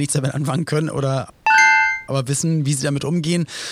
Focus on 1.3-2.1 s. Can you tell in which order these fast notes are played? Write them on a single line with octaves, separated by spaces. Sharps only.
A5 F#6 G6 C7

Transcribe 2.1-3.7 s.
aber wissen, wie sie damit umgehen,